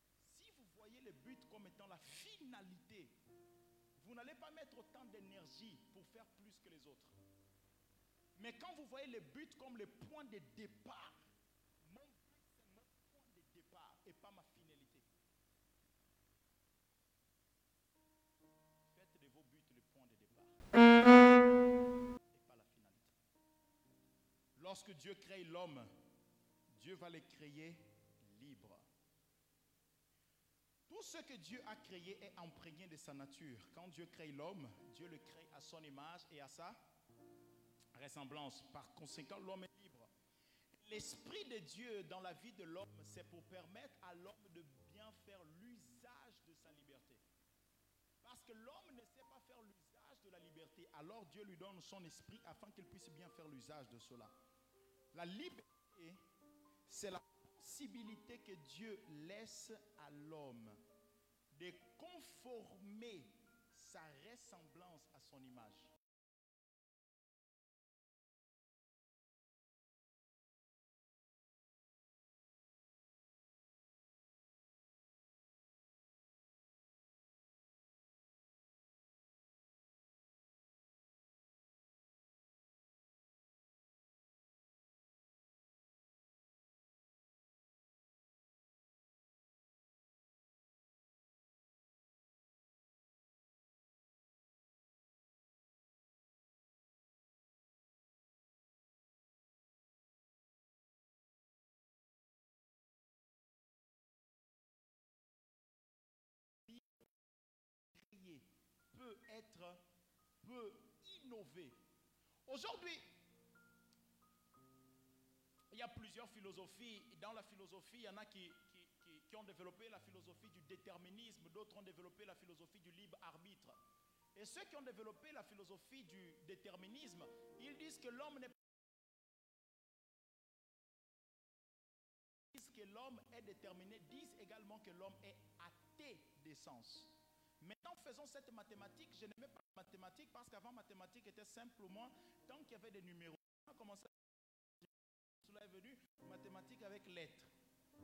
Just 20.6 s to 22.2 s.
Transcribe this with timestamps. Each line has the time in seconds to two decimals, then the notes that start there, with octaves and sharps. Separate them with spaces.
20.75 A#3
21.05 B3